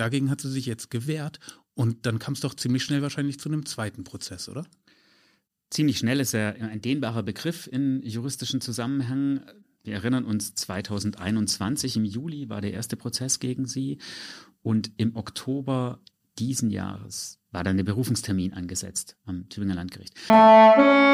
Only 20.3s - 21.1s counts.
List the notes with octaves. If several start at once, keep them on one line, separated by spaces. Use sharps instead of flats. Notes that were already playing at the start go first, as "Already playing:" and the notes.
Already playing: A3
C#4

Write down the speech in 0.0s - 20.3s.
Dagegen hat sie sich jetzt gewehrt und dann kam es doch ziemlich schnell wahrscheinlich zu einem zweiten Prozess, oder? Ziemlich schnell ist er ein dehnbarer Begriff in juristischen Zusammenhängen. Wir erinnern uns, 2021 im Juli war der erste Prozess gegen sie und im Oktober diesen Jahres war dann der Berufungstermin angesetzt am Tübinger Landgericht,